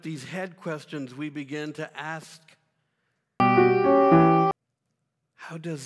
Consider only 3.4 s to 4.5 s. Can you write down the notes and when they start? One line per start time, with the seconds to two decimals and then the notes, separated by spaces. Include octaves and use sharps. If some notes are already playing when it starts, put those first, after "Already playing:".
Already playing: B2 G3 G4
3.57 F#4
3.84 C#4
4.11 E3